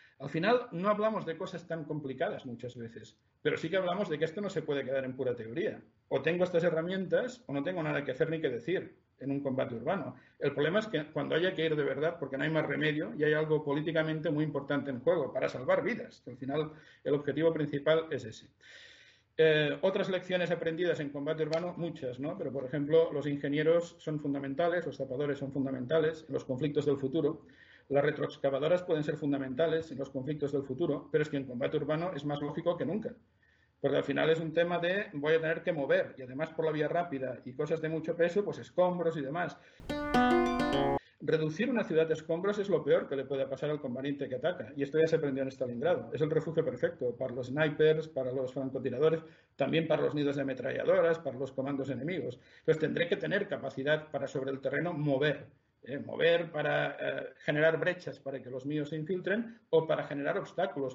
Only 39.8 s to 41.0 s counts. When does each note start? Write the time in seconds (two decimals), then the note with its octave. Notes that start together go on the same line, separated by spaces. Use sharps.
39.89 D4
40.14 B3
40.30 F4
40.46 D6
40.59 D4
40.73 C#3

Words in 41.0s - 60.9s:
Reducir una ciudad de escombros es lo peor que le puede pasar al combatiente que ataca. Y esto ya se aprendió en Stalingrado. Es el refugio perfecto para los snipers, para los francotiradores, también para los nidos de ametralladoras, para los comandos enemigos. Entonces tendré que tener capacidad para sobre el terreno mover. ¿Eh? mover para eh, generar brechas para que los míos se infiltren o para generar obstáculos